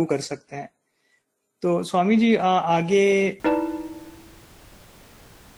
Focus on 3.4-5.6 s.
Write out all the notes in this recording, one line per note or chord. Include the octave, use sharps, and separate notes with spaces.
D#4 E4 B4 D5 A5